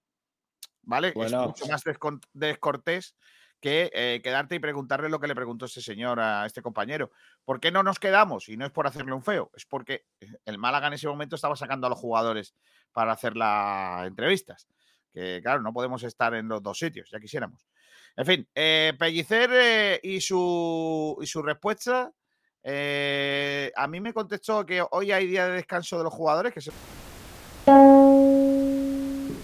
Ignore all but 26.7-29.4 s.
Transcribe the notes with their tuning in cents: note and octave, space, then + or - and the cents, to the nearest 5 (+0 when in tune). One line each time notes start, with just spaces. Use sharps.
C#4 -25